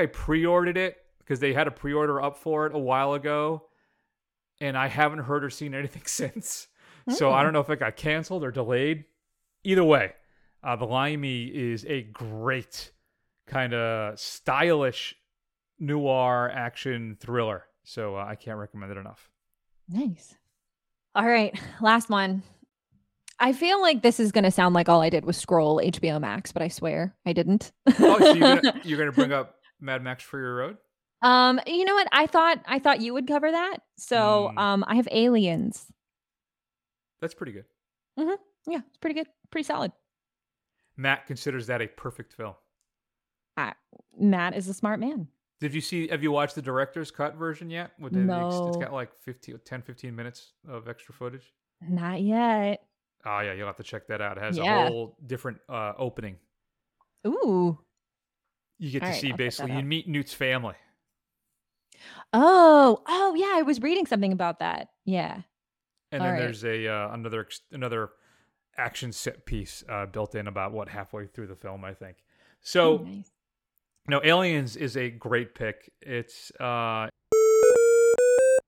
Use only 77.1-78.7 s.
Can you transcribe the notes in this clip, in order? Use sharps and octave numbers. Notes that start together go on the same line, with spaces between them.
A4
B4
A#4
B4
C5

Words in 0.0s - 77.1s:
I pre ordered it because they had a pre order up for it a while ago, and I haven't heard or seen anything since. So I don't know if it got canceled or delayed. Either way, uh, The Limey is a great kind of stylish noir action thriller. So uh, I can't recommend it enough. Nice. All right, last one. I feel like this is going to sound like all I did was scroll HBO Max, but I swear I didn't. Oh, so you're gonna, you're gonna bring up Mad Max Fury Road? um, you know what? I thought I thought you would cover that. So, Hmm. um, I have Aliens. That's pretty good. Yeah, it's pretty good, pretty solid. Matt considers that a perfect film. Uh, Matt is a smart man. Did you see? Have you watched the director's cut version yet? With the, It's No. got like 15, 10, 15 minutes of extra footage. Not yet. Oh yeah, you'll have to check that out. It has Yeah. a whole different uh, opening. Ooh. You get All to right, see I'll basically you meet Newt's family. Oh, oh yeah, I was reading something about that. Yeah. And All then right. there's a uh, another another action set piece uh, built in about what halfway through the film, I think. So, Oh, nice. No, Aliens is a great pick. It's uh,